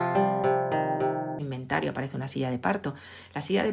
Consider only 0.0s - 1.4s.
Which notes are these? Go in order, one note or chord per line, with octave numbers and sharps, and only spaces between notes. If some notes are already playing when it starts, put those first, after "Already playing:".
Already playing: C3 F3 F4
G3
C3
D#3
C3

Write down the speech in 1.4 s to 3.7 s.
inventario aparece una silla de parto. La silla de